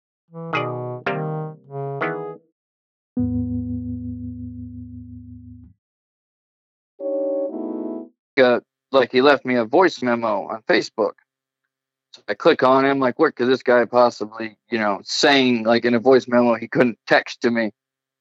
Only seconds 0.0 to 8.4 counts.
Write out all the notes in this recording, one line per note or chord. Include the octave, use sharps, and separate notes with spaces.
E3
B2 D#3 G#4 D5
C3 D#3 G3 A#3
C#3
D#3 E3 B3 G#4
D#2 G#2 B3
D4 D#4 G4 C#5
A3 B3 D#4 E4 F#4 G#4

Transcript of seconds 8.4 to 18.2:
a like he left me a voice memo on Facebook. So I click on him, like, what could this guy possibly, you know, saying like in a voice memo he couldn't text to me.